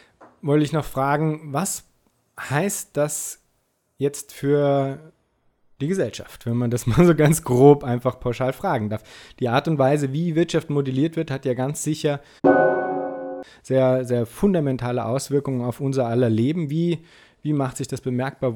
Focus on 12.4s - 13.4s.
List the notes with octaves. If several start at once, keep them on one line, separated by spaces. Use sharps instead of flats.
C#4 F#4 C5 D#5 F#5